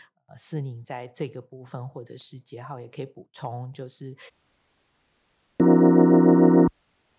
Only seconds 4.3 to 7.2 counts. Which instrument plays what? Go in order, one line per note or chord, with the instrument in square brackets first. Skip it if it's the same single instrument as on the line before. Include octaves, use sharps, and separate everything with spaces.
[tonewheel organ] F3 C4 D4 E4 F#4 A#4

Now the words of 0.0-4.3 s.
呃，思宁在这个部分，或者是杰浩也可以补充，就是